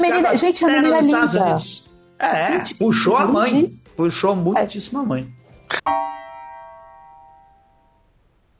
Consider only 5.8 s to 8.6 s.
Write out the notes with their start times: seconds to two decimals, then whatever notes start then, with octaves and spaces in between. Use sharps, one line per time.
5.86 E5 G5 A#5 C#6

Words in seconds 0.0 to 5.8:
Mas a menina, gente, a menina é linda. É, puxou a mãe. Puxou muitíssimo a mãe.